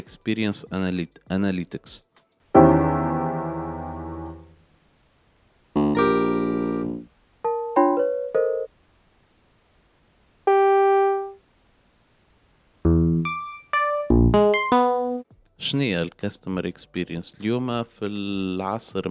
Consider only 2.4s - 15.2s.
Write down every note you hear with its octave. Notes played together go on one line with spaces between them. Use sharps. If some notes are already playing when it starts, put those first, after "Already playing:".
E2 D#3 C#4 E4 G4 C5
D2
A#1 G4 A#4 A#5
A#4 A5
D4 F4 C#5 G5 B5 C6
B4 C#5
A4 A#4 C5 D#5
G4
E2
D6
D5
A#1
G#3
C6
B3